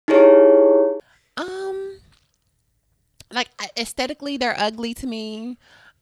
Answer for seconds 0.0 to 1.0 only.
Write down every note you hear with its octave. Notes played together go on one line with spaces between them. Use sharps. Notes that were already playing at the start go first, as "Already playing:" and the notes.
D#4 E4 G4 G#4 C#5